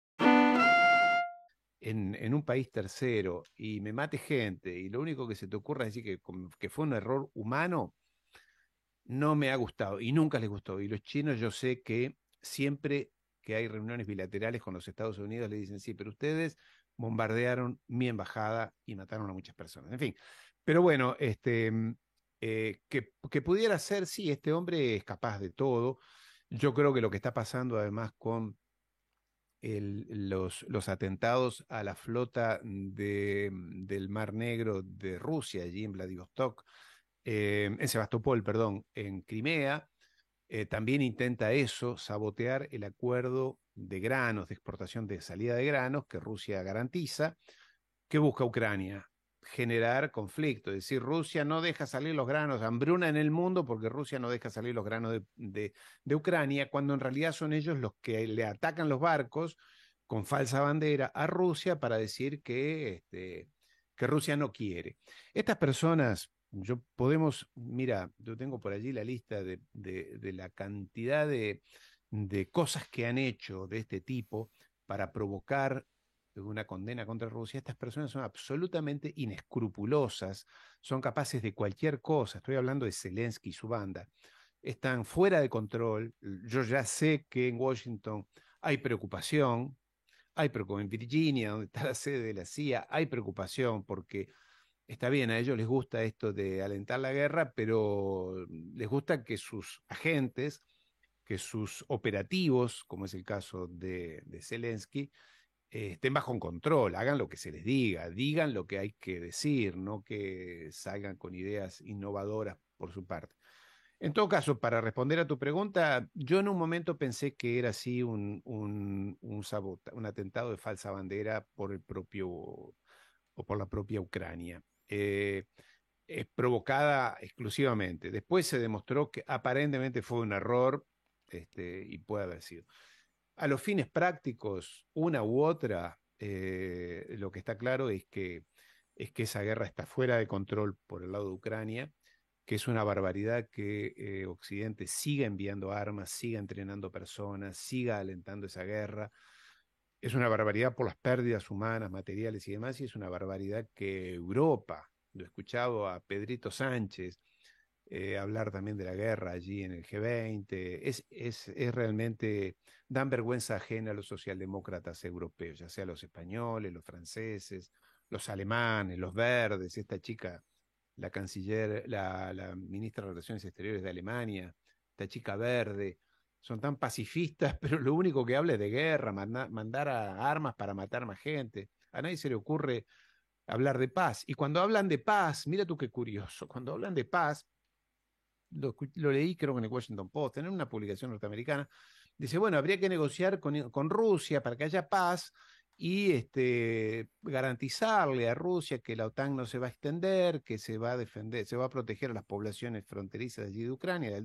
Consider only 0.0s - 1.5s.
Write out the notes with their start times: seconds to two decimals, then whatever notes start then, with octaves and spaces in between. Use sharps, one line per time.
0.19 B3 D4
0.57 F5